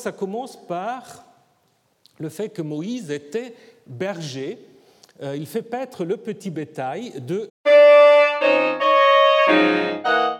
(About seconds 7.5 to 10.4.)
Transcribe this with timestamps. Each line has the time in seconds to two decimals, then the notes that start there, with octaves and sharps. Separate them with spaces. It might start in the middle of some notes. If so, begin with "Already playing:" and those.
7.66 D4 D5
8.42 F2 C#4 D#4 C5 C#5 D#5
8.81 C#5 D#5
9.47 G#2 C#3 F3 F#3 D#4
10.05 E3 A#3 D#5 F#5